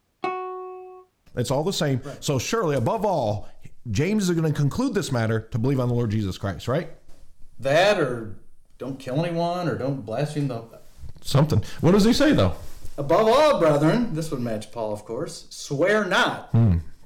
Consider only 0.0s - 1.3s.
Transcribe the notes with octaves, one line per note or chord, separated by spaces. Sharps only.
F#4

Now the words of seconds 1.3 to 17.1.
It's all the same. So, surely, above all, James is going to conclude this matter to believe on the Lord Jesus Christ, right? that or don't kill anyone or don't blaspheme the. Something. What does he say, though? Above all, brethren, this would match Paul, of course. Swear not, hmm.